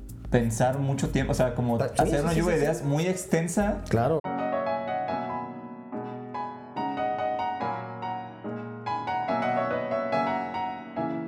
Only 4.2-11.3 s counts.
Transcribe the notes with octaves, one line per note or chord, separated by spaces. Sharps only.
C#3 F#3 A#3 F#5 A#5
D#5 F#5
C#5 E5
E5 G#5
D#5 F#5
B2 F#3 A#3 E5 G#5
G#5 B5
B2 G#3
G#5 B5
C#3 G#3 F#5 A#5
D#5 F#5
D#5 F#5
F#5 A#5
A#2 F#3 A#3 G#5 B5
F#5 A#5
A#2 G#3
G#5 B5
F#5 A#5
B2 F#3 A#3 E5 G#5
D#5 F#5
C#5 E5
B4 D#5
C#5 E5
C#3 F#3 A#3 E5 G#5
F#5 A#5
F#5 A#5
C#3 E3 A#3 E5 G#5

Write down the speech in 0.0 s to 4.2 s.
pensar mucho tiempo, o sea, como Sí, hacer una lluvia de ideas muy extensa Claro,